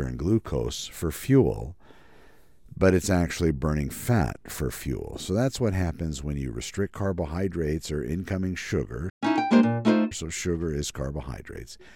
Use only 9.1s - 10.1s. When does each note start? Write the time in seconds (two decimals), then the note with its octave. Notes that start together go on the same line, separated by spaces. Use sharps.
9.23 C#4 D#4 E4
9.38 G5
9.51 G3 G#3 A#3 D4 G4 C5
9.63 A#2
9.85 A3 D#4 F4 B4 C5